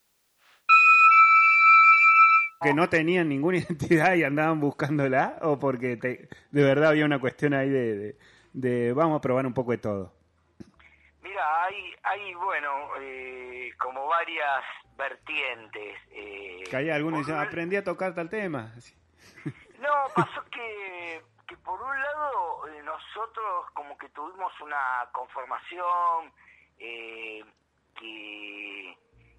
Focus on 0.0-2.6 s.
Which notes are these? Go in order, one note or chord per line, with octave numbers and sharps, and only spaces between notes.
E6 D#7
D7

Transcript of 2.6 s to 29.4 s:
que no tenían ninguna identidad y andaban buscándola? ¿O porque te- de verdad había una cuestión ahí de, de- de vamos a probar un poco de todo? Mira, hay, hay bueno, eh, como varias vertientes. Eh, Que hay algunos dicen, aprendí a tocar tal tema. Así. No, pasó que, que por un lado eh, nosotros como que tuvimos una conformación eh, que,